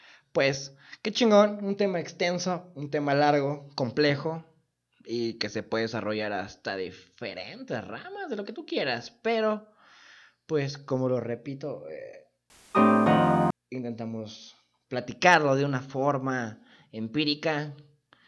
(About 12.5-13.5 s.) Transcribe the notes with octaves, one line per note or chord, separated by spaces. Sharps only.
A2 C4 D4 G4 A#5 D#6
F2 D#3 F3 F#5 A#5 D#6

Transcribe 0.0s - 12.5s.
pues, qué chingón. Un tema extenso, un tema largo, complejo y que se puede desarrollar hasta diferentes ramas de lo que tú quieras. Pero, pues, como lo repito, eh,